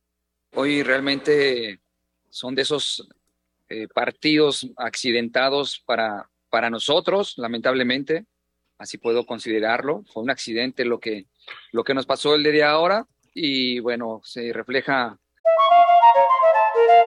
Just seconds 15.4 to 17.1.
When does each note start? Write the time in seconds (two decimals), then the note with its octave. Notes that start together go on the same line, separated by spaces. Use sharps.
15.45 E5
15.58 C#6
15.69 F5
15.86 F5
16.01 A#5
16.14 C#5
16.29 C6
16.41 E5
16.53 A5
16.74 A#4
16.87 F5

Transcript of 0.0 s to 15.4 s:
Hoy realmente son de esos eh, partidos accidentados para, para nosotros, lamentablemente, así puedo considerarlo. Fue un accidente lo que, lo que nos pasó el día de ahora y bueno, se refleja